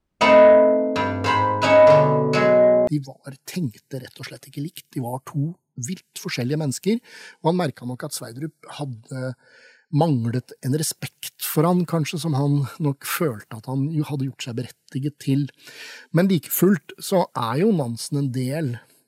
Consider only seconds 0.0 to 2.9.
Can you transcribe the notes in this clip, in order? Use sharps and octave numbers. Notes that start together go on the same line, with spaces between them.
A3 C4 D#4 B4 E5 F#5
G2
G#2 C5 B5
C#4 D#4 E4 B4
B2 D3
F#3 G#3